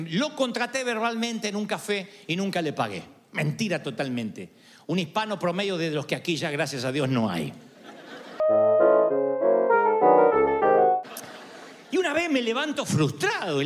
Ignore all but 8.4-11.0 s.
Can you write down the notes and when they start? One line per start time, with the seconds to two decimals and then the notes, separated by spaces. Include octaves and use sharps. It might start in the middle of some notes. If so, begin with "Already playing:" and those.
Already playing: D#5
8.48 A2
8.79 E3 A3 C#4 F4
9.09 C#3 C5
9.40 F#3 A#3 C#4 E4
9.70 G#2 A#4
9.85 A4
10.01 D#3 F#3 B3 D4 G#4
10.16 A#4
10.31 C#2 A4
10.46 A4
10.61 C3 D#3 G#3 G4
10.77 F#4